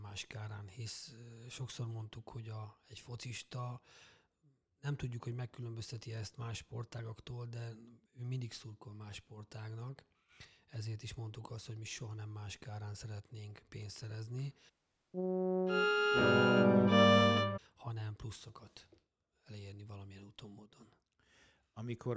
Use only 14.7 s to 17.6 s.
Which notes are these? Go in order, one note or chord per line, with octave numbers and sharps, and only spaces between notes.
F#3
G#4 F6
G#2 B2 G3
A#3 D5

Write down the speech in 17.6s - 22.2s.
hanem pluszokat elérni valamilyen úton, módon. Amikor